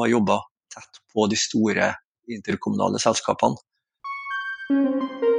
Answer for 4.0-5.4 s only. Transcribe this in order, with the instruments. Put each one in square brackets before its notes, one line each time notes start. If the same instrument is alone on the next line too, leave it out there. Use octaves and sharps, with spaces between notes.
[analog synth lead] C#6
G6
C#4
C4
C6
A#4